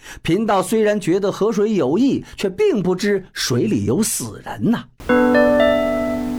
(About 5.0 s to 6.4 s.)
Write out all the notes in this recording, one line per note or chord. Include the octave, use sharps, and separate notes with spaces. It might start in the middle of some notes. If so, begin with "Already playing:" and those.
B3 D4 A4 B4
D5
E5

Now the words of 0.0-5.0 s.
贫道虽然觉得河水有意，却并不知水里有死人呐。